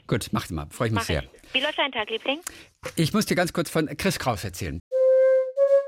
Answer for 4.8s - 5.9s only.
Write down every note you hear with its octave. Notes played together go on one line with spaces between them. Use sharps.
C5
C#5
C#5